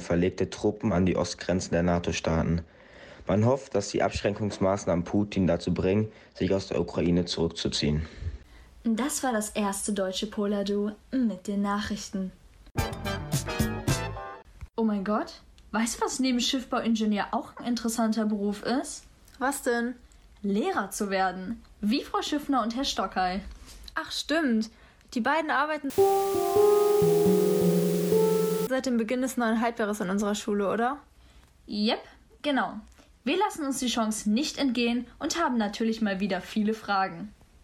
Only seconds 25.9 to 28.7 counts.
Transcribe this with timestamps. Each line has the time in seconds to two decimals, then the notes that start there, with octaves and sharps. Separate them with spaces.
25.98 G4
26.35 F4
26.56 G#4
27.02 E3
27.26 F#3
27.61 F3
28.12 A4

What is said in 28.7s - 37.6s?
seit dem Beginn des neuen Halbjahres an unserer Schule, oder? Yep, genau. Wir lassen uns die Chance nicht entgehen und haben natürlich mal wieder viele Fragen.